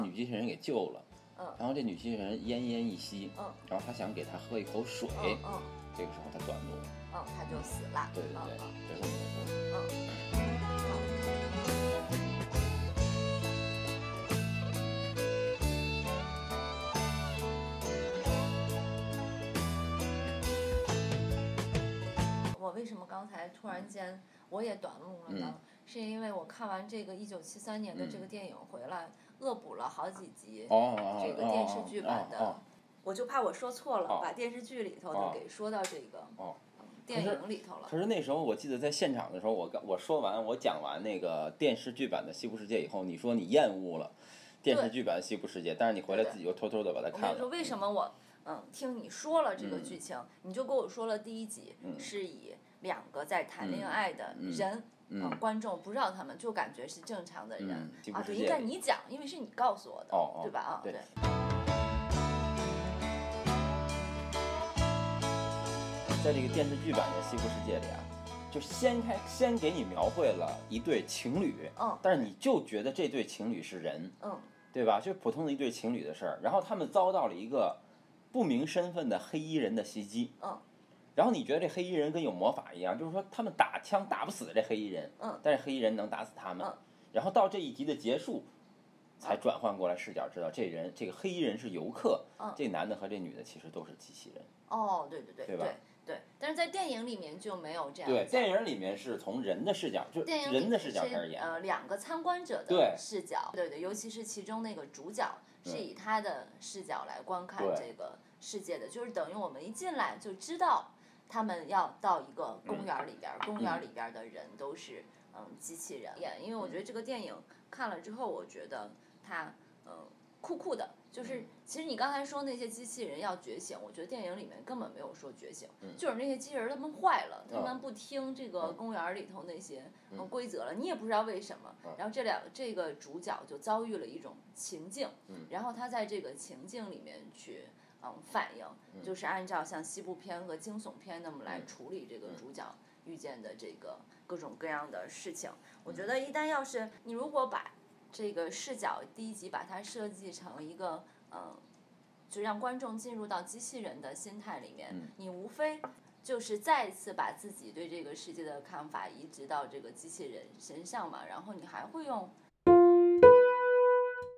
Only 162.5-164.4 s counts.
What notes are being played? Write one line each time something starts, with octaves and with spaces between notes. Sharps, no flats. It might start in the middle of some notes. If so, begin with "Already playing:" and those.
F4
B4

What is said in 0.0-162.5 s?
女机器人给救了，嗯。然后这女机器人奄奄一息，嗯。然后他想给她喝一口水，嗯嗯。这个时候他短路，嗯，他就死了，对对对，这是我们的故事。嗯为什么刚才突然间我也短路了呢？嗯。是因为我看完这个一九七三年的这个电影回来，恶补了好几集这个电视剧版的，我就怕我说错了，哦。把电视剧里头哦。的给说到这个、电影里头了。可是那时候我记得在现场的时候，我刚我说完我讲完那个电视剧版的《西部世界》以后，你说你厌恶了电视剧版的《西部世界》，但是你回来自己又偷偷的把它我跟你说，看了。为什么我嗯听你说了这个嗯剧情，你就跟我说了第一集、嗯是以两个在谈恋爱的人。嗯呃观众不知道他们，就感觉是正常的人、嗯啊，对，应该你讲，因为是你告诉我的，哦哦对吧？啊，对在这个电视剧版的《西部世界》里啊，就先开先给你描绘了一对情侣，嗯但是你就觉得这对情侣是人，嗯对吧？就是普通的一对情侣的事儿，然后他们遭到了一个不明身份的黑衣人的袭击，嗯。然后你觉得这黑衣人跟有魔法一样，就是说他们打枪打不死这黑衣人，嗯。但是黑衣人能打死他们，嗯。然后到这一集的结束，才转换过来视角，知道这人这个黑衣人是游客，嗯。这男的和这女的其实都是机器人。哦，对对对对吧？对但是在电影里面就没有这样对，电影里面是从人的视角，就电影里人的视角是开始演。呃两个参观者的视角，对对，尤其是其中那个主角是嗯以他的视角来观看这个世界的，就是等于我们一进来就知道他们要到一个公园里边儿，公园里边儿的人都是嗯机器人。演，因为我觉得这个电影看了之后，我觉得它嗯。酷酷的，就是其实你刚才说那些机器人要觉醒，我觉得电影里面根本没有说觉醒，就是那些机器人他们坏了，他们不听这个公园里头那些呃规则了，你也不知道为什么。然后这两这个主角就遭遇了一种情境，然后他在这个情境里面去嗯反应，就是按照像西部片和惊悚片那么来处理这个主角遇见的这个各种各样的事情。我觉得一旦要是你如果把这个视角第一集把它设计成一个嗯，就让观众进入到机器人的心态里面，你无非就是再一次把自己对这个世界的看法移植到这个机器人身上嘛，然后你还会用